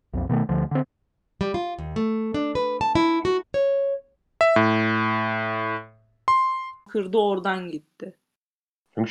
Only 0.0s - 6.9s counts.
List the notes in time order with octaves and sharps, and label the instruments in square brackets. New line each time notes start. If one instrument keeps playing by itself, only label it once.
[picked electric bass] B1 F2
B2 D#3 G#3 A3
D2 D3 F3
D3 C4
[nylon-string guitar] G3
F4
D#2
A3
D4
B4
A5
E4
F#4
C#5
[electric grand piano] E5
A2
C6